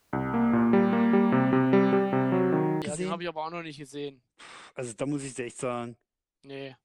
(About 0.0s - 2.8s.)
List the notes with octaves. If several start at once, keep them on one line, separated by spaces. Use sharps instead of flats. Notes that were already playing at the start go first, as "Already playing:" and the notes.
C2
A#3
A#2
G3
A#3
G3
C3
C3
G3
G3
C3
F#3
D#3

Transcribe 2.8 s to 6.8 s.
ja, den gesehen? habe ich aber auch noch nicht gesehen. Also da muss ich dir echt sagen, Nee.